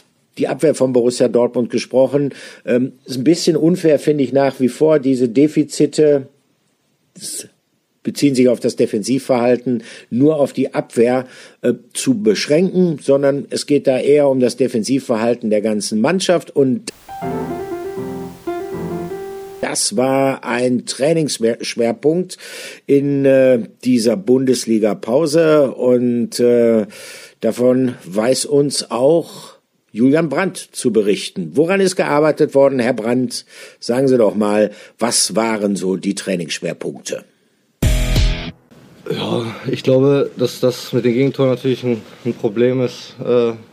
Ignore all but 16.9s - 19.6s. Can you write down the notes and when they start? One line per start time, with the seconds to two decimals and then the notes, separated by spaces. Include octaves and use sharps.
17.09 G5
17.21 E2 C3 G3 B3 F5
17.31 A4
17.40 G4
17.50 F4
17.59 G4
17.71 F4
17.84 G4
17.97 F2 C3 G3 G4
18.47 F4
18.60 G4
18.72 F2 E3 A3 G4
18.91 F4
19.10 G4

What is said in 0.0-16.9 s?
die Abwehr von Borussia Dortmund gesprochen. Ähm, ist ein bisschen unfair, finde ich nach wie vor, diese Defizite beziehen sich auf das Defensivverhalten, nur auf die Abwehr äh, zu beschränken, sondern es geht da eher um das Defensivverhalten der ganzen Mannschaft und